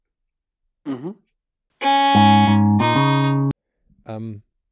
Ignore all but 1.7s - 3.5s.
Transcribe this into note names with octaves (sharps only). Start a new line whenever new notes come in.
C#4
G#2
G#2
A#2 D#4
C#3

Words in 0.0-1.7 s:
Mhm.